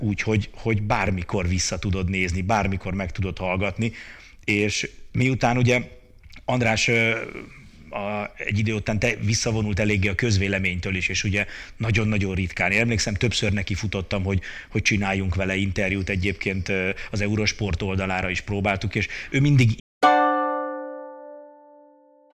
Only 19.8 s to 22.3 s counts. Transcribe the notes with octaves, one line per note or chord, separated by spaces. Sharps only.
D4 C5 D5 F#5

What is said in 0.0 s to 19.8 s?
úgy, hogy, hogy bármikor vissza tudod nézni, bármikor meg tudod hallgatni, és miután ugye András a, egy idő után te visszavonult eléggé a közvéleménytől is, és ugye nagyon-nagyon ritkán. Én emlékszem, többször neki futottam, hogy, hogy csináljunk vele interjút, egyébként az Eurosport oldalára is próbáltuk, és ő mindig